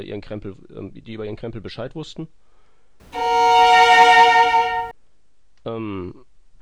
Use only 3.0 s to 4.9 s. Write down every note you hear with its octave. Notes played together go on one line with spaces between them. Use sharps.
A#4 F#5